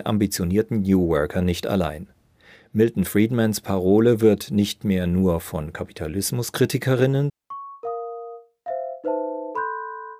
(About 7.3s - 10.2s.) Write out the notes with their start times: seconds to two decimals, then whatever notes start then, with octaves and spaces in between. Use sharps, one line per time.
7.50 C#6
7.83 A#4 F5 D#6
8.66 C5 E5 F5
9.04 D#4 B4 C5 E5 A5
9.55 A4 B5 C6 F#6 G6